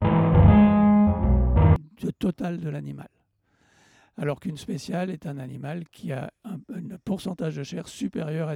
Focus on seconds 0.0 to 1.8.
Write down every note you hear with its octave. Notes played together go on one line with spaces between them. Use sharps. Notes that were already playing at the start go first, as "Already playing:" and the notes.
G#2 E3
F#1 D2 G2 F3
G#3
F2
B1
E2 G2 D#3